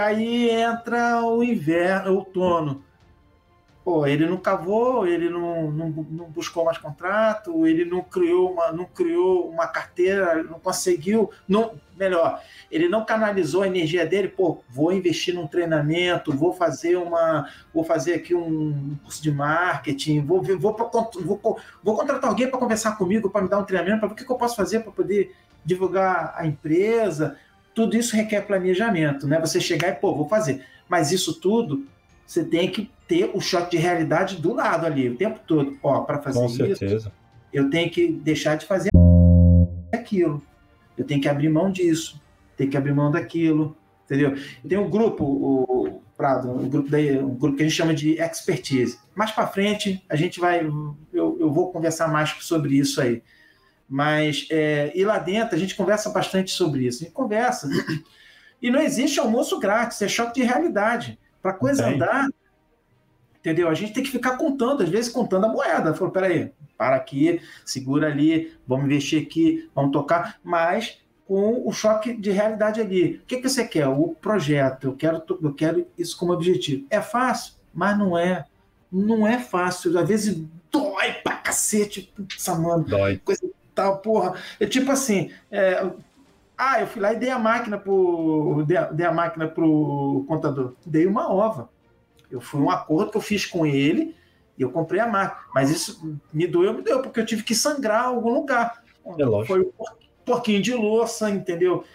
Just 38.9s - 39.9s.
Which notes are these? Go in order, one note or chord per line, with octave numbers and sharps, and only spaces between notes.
F2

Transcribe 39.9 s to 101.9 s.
aquilo. Eu tenho que abrir mão disso. Tenho que abrir mão daquilo. Entendeu? Tem um grupo, o Prado, um grupo, daí, um grupo que a gente chama de expertise. Mais para frente, a gente vai. Eu, eu vou conversar mais sobre isso aí. Mas, é, e lá dentro, a gente conversa bastante sobre isso. A gente conversa. E não existe almoço grátis, é choque de realidade. Para coisa andar, Entendeu? A gente tem que ficar contando, às vezes contando a moeda. Falou, peraí, para aqui, segura ali, vamos investir aqui, vamos tocar, mas com o choque de realidade ali. O que, que você quer? O projeto, eu quero, eu quero isso como objetivo. É fácil, mas não é. Não é fácil. Às vezes dói pra cacete. Putz, mano. Dói. Coisa tal, porra. É tipo assim. É, ah, eu fui lá e dei a máquina pro. Dei a, dei a máquina pro contador. Dei uma ova. Eu fui um acordo que eu fiz com ele e eu comprei a máquina. Mas isso me doeu, me doeu, porque eu tive que sangrar algum lugar. É lógico. Foi um porquinho de louça, entendeu?